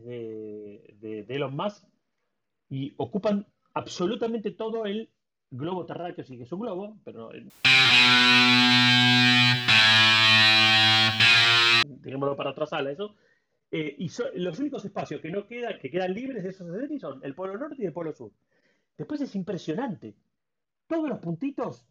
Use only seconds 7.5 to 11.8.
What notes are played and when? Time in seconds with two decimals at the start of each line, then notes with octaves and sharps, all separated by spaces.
7.65 C3
7.85 A#2
7.91 B2
9.69 A2
11.21 A#2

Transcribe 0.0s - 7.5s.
de, de, Elon Musk y ocupan absolutamente todo el globo terráqueo, sí que es un globo, pero